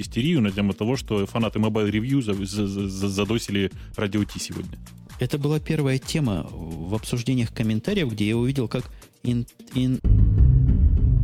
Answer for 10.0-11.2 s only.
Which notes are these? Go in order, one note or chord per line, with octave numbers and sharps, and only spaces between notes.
G#1
E3
C2
E1 D2
G#1 C3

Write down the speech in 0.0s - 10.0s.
истерию на тему того, что фанаты Mobile Review задосили радио Ти сегодня. Это была первая тема в обсуждениях комментариев, где я увидел, как in, in,